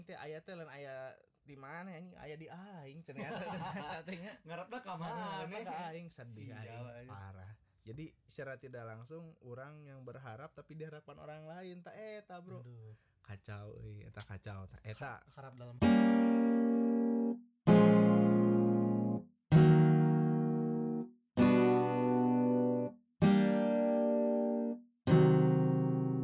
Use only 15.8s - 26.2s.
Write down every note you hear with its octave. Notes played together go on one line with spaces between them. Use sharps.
G3 A#3 C#4
A#2 F3 G#3 C#4 F4
D#3 F#3 A#3
B2 G3 B3 D4 F#4
G3 A#3 D4 G4
C3 D#3 F#3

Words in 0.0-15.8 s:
teh aya teh lain aya di mana ini aya di aing ternyata. Katanya ngarepna ka mana mana ke aing sedih aing parah. Jadi secara tidak langsung orang yang berharap tapi diharapkan orang lain tak eta bro. Aduh. kacau eta kacau tak eta harap dalam